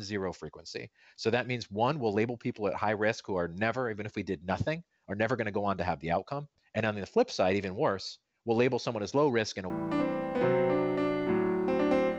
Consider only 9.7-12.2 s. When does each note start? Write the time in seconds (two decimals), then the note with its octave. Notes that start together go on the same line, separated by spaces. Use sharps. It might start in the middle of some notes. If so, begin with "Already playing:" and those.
Already playing: A2 E3 G3
9.91 D4
10.00 C4
10.35 B3
10.41 C3 F#3 C4
10.70 D4
10.97 D4
11.27 A2 F#3
11.68 C4
11.79 D4
11.91 C4